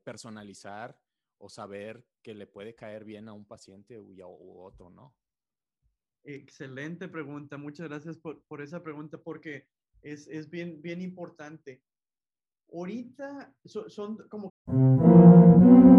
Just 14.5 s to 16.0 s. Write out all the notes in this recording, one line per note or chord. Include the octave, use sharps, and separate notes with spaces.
C3
E3 F3 A#3
F#3 B3 C4